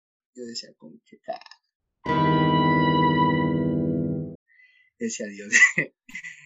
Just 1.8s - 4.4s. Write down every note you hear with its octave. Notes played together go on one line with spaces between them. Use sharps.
E2 G2 C3 D#3 B5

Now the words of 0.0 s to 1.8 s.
yo decía, ¿cómo que